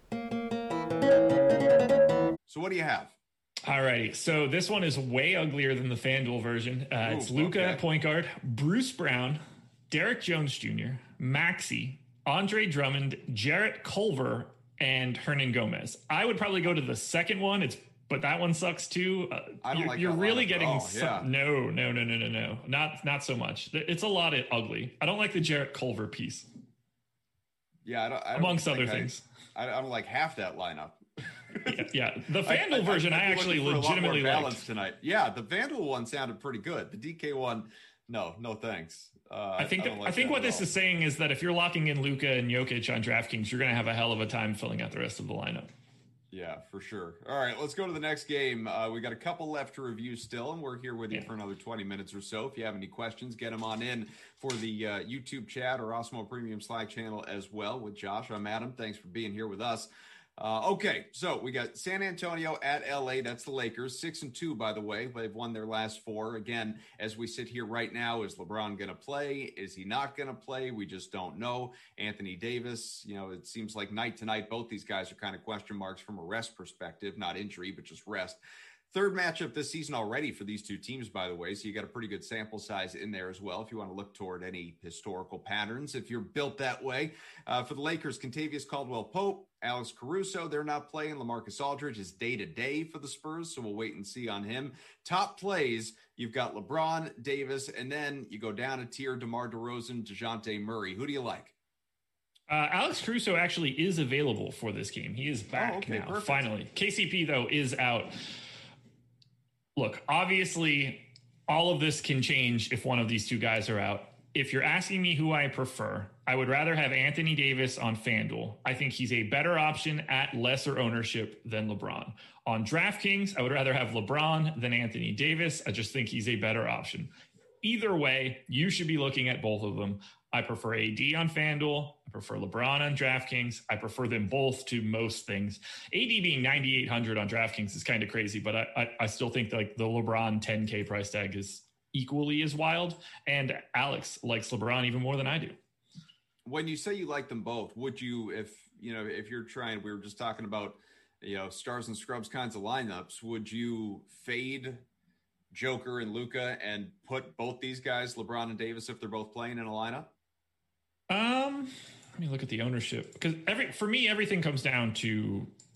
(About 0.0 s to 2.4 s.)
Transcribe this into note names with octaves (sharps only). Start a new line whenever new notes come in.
A#3
A#3
A#3
E3 E4
E3
C#4
A#3 D#4
C#3 C#4
A#3 D#4
C#4
D#2 B3
B3
D#2 C#4
E3 B3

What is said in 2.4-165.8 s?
So what do you have? All righty. So this one is way uglier than the FanDuel version. Uh, Ooh, it's Luka okay. point guard, Bruce Brown, Derrick Jones Jr., Maxi, Andre Drummond, Jarrett Culver, and Hernangomez. I would probably go to the second one. It's but that one sucks too. Uh, I don't you're, like you're really getting some, yeah. no, no, no, no, no, no, not not so much. It's a lot of ugly. I don't like the Jarrett Culver piece. Yeah, I don't, I don't amongst other things. I, I, don't like half that lineup. yeah, yeah, the FanDuel version I, actually legitimately liked tonight. Yeah, the FanDuel one sounded pretty good. The DK one, no, no thanks. Uh, I think I, like I think what this is saying is that if you're locking in Luka and Jokic on DraftKings, you're going to have a hell of a time filling out the rest of the lineup. Yeah, for sure. All right, let's go to the next game. Uh, we got a couple left to review still, and we're here with you yeah. for another 20 minutes or so. If you have any questions, get them on in for the uh, YouTube chat or Awesemo Premium Slack channel as well with Josh. I'm Adam. Thanks for being here with us. Uh, okay, so we got San Antonio at LA. That's the Lakers, six and two, by the way. They've won their last four. Again, as we sit here right now, is LeBron going to play? Is he not going to play? We just don't know. Anthony Davis, you know, it seems like night to night, both these guys are kind of question marks from a rest perspective, not injury, but just rest. Third matchup this season already for these two teams, by the way. So you got a pretty good sample size in there as well if you want to look toward any historical patterns. If you're built that way, uh, for the Lakers, Kentavious Caldwell Pope, Alex Caruso, they're not playing. Lamarcus Aldridge is day to day for the Spurs, so we'll wait and see on him. Top plays, you've got LeBron, Davis, and then you go down a tier, DeMar DeRozan, DeJounte Murray. Who do you like? Uh, Alex Caruso actually is available for this game. He is back oh, okay, now, perfect. finally. KCP, though, is out look, obviously, all of this can change if one of these two guys are out. If you're asking me who I prefer, I would rather have Anthony Davis on FanDuel. I think he's a better option at lesser ownership than LeBron. On DraftKings, I would rather have LeBron than Anthony Davis. I just think he's a better option. Either way, you should be looking at both of them. I prefer AD on FanDuel. I prefer LeBron on DraftKings. I prefer them both to most things. AD being 9,800 on DraftKings is kind of crazy, but I, I, I still think like the LeBron 10K price tag is equally as wild. And Alex likes LeBron even more than I do. When you say you like them both, would you, if you know, if you're trying, we were just talking about, you know, stars and scrubs kinds of lineups, would you fade Joker and Luka and put both these guys, LeBron and Davis, if they're both playing in a lineup? Um, let me look at the ownership because every for me everything comes down to